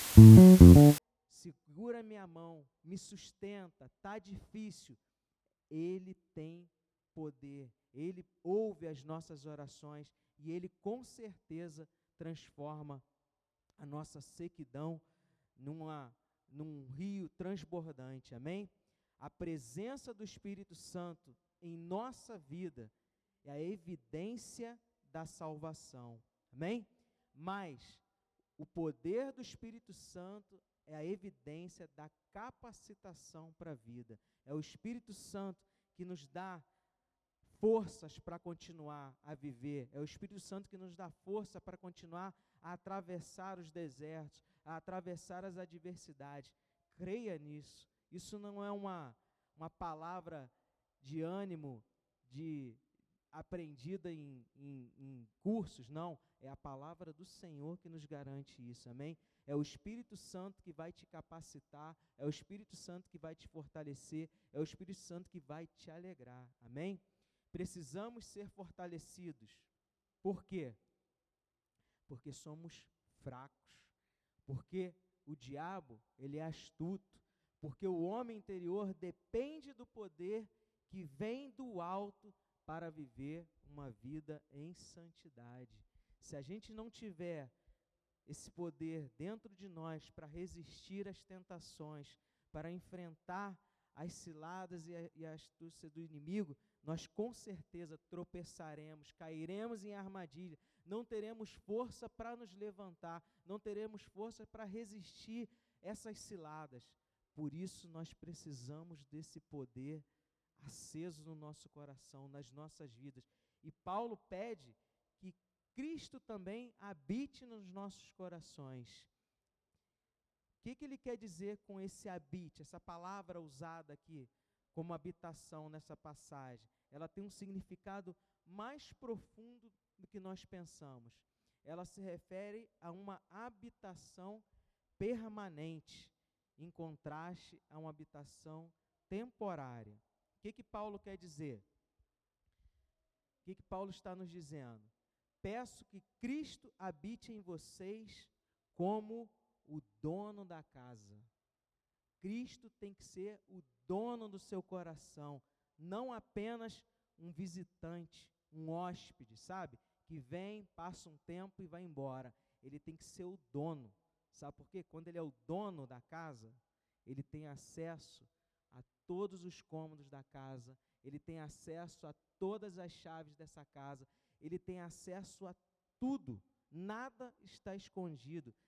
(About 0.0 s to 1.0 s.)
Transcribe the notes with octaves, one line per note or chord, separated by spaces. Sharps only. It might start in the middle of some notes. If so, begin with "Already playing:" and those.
A2
F#3
F2
D3